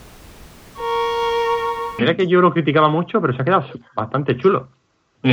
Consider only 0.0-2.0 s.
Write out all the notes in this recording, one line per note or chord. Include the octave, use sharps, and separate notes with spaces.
A#4 C#6